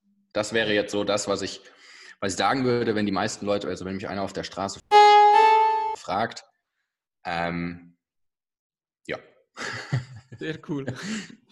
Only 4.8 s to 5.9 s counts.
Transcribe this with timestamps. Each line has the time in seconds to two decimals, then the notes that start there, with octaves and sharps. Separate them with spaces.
4.92 G#4
5.34 A4